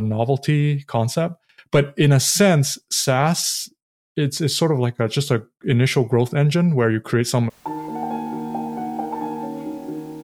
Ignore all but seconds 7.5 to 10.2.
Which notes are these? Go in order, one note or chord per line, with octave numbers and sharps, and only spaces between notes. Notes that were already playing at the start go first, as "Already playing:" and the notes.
D#3 A5
A#3
F#5
G5
A#3 G#5
D#3
A#3 G5
D#3 F#5
A#3 G5
A5
D#3 G#5
C#4
D#3
D#3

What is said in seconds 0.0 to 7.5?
novelty concept, but in a sense, SaaS it's it's sort of like a, just a initial growth engine where you create some